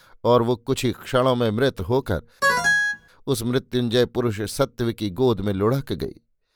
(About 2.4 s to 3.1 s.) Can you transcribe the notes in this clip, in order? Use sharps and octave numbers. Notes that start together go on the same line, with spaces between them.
C#5
B4
F5
G#5